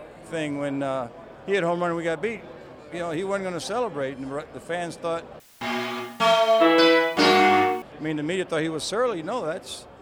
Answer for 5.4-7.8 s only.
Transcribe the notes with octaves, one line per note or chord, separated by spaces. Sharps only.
A#2
A3
E3 E4
B4
G2 A#3 D4 F#4 A#4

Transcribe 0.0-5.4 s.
thing when uh, he had home run and we got beat. You know, he wasn't going to celebrate, and the fans thought